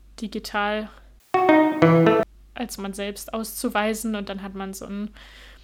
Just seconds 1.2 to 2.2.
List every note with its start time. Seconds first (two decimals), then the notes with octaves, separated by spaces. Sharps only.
1.34 F#4
1.49 D#4
1.82 E3
2.06 A3